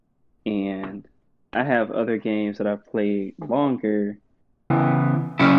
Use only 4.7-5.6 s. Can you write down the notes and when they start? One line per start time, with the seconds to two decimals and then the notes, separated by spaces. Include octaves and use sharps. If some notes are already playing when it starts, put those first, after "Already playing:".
Already playing: C#3 E3 B3 E4
5.39 C#3 F#3 C#4 E4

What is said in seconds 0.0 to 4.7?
And I have other games that I've played longer,